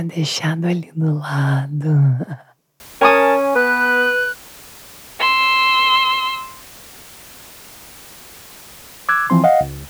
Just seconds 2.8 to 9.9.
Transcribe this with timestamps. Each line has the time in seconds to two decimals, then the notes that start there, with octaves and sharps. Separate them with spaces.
3.01 C#4 A#4 G#5 A5 C#6 D#6
3.56 B3 B4 F#6
5.20 C6 E6
9.09 D6 E6 F#6 G#6
9.30 E3 F3 C4 C6
9.44 D#5 F5 F#5
9.61 C#2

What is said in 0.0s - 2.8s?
deixado ali do lado.